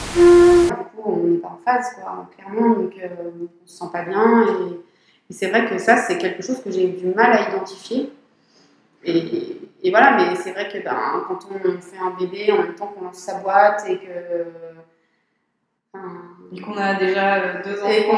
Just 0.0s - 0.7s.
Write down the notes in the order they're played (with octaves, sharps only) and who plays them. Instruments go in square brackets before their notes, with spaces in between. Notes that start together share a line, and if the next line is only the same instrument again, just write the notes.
[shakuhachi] F4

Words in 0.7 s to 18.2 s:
du coup on n'est pas en phase quoi clairement donc euh, on se sent pas bien et, c'est vrai que ça c'est quelque chose que j'ai eu du mal à identifier et, et voilà mais c'est vrai que ben, quand on fait un bébé en même temps qu'on lance sa boîte et que et qu'on a déjà euh, deux enfants et qu'on